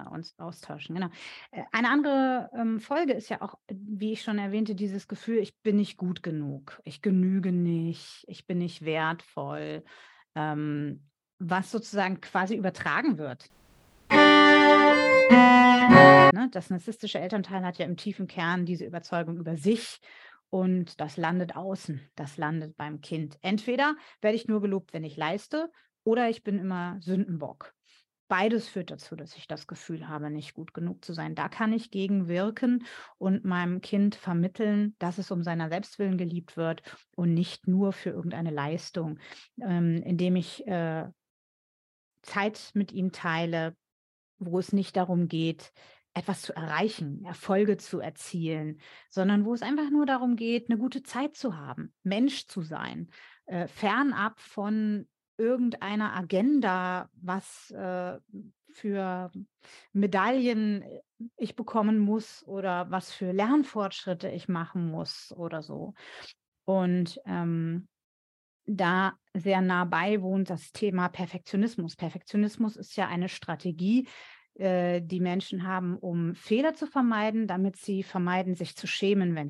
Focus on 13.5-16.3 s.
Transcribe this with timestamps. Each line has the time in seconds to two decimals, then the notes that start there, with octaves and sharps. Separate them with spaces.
14.11 D4 G4
14.91 C5
15.29 B3
15.91 C#3 F#4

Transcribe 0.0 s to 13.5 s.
äh, uns austauschen. Genau. Äh, eine andere ähm, Folge ist ja auch, wie ich schon erwähnte, dieses Gefühl, ich bin nicht gut genug, ich genüge nicht, ich bin nicht wertvoll, ähm, was sozusagen quasi übertragen wird.